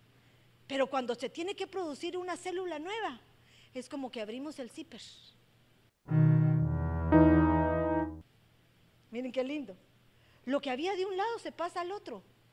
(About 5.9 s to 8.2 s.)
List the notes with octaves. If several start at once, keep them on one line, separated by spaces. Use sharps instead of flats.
B2 D#3
E2
E3 D#4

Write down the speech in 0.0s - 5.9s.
Pero cuando se tiene que producir una célula nueva, es como que abrimos el zipper.